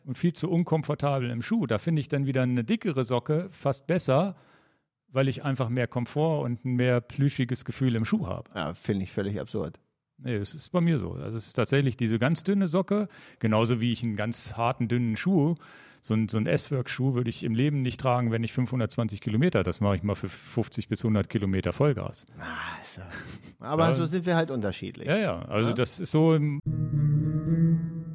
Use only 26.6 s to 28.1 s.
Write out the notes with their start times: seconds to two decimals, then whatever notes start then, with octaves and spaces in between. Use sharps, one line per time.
26.66 A#2 D#3
26.93 D3
27.19 D#3
27.46 E3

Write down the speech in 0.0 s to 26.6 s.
und viel zu unkomfortabel im Schuh. Da finde ich dann wieder eine dickere Socke fast besser, weil ich einfach mehr Komfort und ein mehr plüschiges Gefühl im Schuh habe. Ja, finde ich völlig absurd. Nee, es ist bei mir so. Also es ist tatsächlich diese ganz dünne Socke, genauso wie ich einen ganz harten, dünnen Schuh, so ein, so ein S-Work-Schuh würde ich im Leben nicht tragen, wenn ich 520 Kilometer, das mache ich mal für 50 bis 100 Kilometer Vollgas. Also, aber Ja. so sind wir halt unterschiedlich. Ja, ja, also Ja. das ist so,